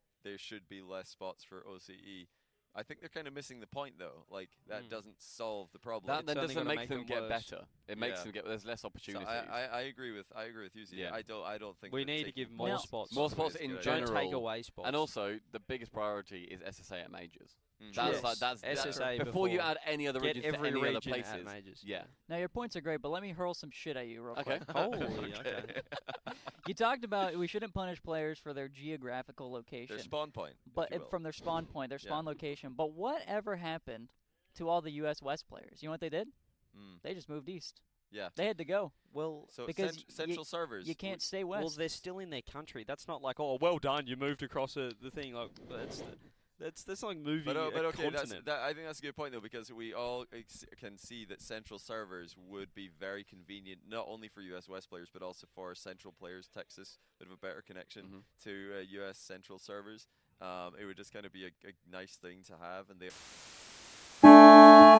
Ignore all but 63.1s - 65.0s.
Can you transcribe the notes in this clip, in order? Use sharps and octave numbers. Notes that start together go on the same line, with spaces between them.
A3 D4 G#5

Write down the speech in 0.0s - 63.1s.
there should be less spots for OCE. I think they're kind of missing the point though. Like that Mm. doesn't solve the problem. That then doesn't make make them them get better. It makes Yeah. them get. There's less So opportunities. I, I, I agree with I agree with you. Yeah. I don't I don't think We need to give more spots. More spots in good idea. Don't general. take away spots. and also, the biggest priority is SSA at majors. Mm. That's Yes. like that's SSA that- before you add any other regions every to any other region at places. majors. Yeah. Now your points are great, but let me hurl some shit at you real Okay. quick. Holy, okay. You talked about we shouldn't punish players for their geographical location. Their spawn point, if but you will. from their spawn point, their Yeah. spawn location. But whatever happened to all the U.S. West players? You know what they did? Mm. They just moved east. Yeah. They had to go. Well, So because cent- y- central servers. You can't stay west. well, they're still in their country. That's not like, oh, well done, you moved across a, the thing. Like that's that's that's like moving But, uh, but okay, that, I think that's a good point though because we all ex- can see that central servers would be very convenient not only for US West players but also for central players. Texas would have a better connection Mhm. to uh, US central servers. Um, it would just kind of be a, a nice thing to have, and they